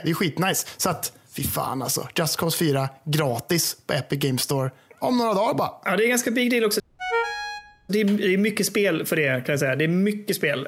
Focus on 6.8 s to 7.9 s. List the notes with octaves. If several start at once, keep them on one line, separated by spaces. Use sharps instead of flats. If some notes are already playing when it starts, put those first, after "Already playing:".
F#5
A#4
G#5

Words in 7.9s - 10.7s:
Det är, det är mycket spel för det kan jag säga. Det är mycket spel.